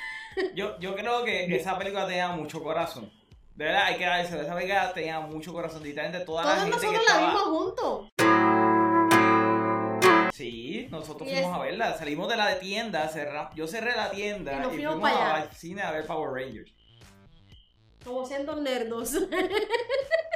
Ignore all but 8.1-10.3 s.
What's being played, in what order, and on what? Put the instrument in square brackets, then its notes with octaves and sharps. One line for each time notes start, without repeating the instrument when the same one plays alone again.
[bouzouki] A2 F#3 C4 [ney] E4
[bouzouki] A2 F#3 C4
[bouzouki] A2 F#3 C4 [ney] F#4
[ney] E4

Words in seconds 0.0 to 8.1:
Yo, yo creo que esa película tenía mucho corazón. De verdad, hay que darse. Esa película tenía mucho corazón. Literalmente toda la Todos gente nosotros que la vimos juntos.